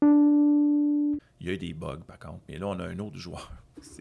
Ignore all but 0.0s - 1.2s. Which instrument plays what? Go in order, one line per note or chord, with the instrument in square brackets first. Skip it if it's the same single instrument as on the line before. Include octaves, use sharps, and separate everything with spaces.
[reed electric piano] D4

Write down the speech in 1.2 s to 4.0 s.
Il y a eu des bugs, par contre. Mais là, on a un autre joueur